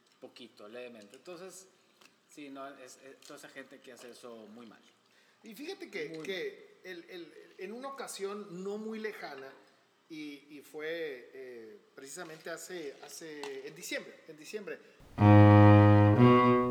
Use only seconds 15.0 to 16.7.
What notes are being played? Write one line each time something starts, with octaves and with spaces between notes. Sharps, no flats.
G#2
B2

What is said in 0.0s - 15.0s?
Poquito, levemente. Entonces, sí, no, es, es- toda esa gente que hace eso muy mal. Y fíjate que, que el- el- en una ocasión no muy lejana, y, y fue eh, precisamente hace, hace, en diciembre, en diciembre,